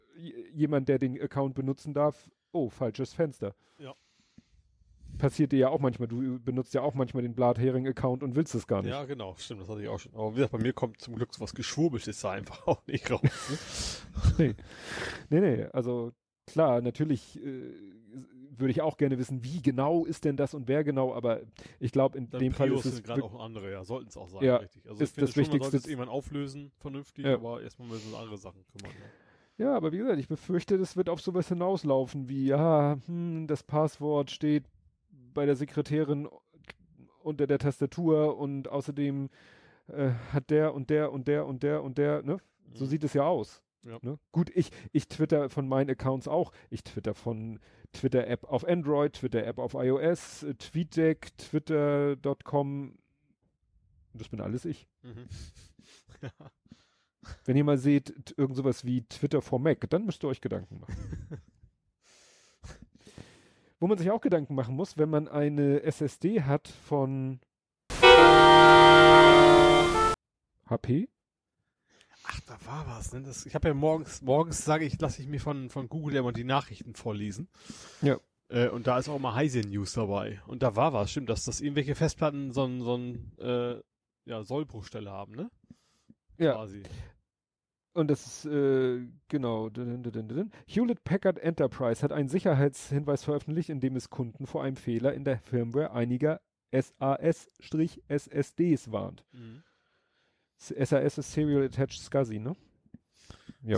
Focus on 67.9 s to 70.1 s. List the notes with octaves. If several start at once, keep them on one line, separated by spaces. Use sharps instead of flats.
F#4 G4 A#4 B4
D#3 F4
D3 C6 D6
A4